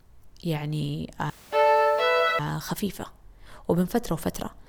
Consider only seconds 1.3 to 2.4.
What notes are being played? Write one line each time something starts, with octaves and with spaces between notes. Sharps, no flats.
A4 D5
B4 E5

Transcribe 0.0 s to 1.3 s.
يعني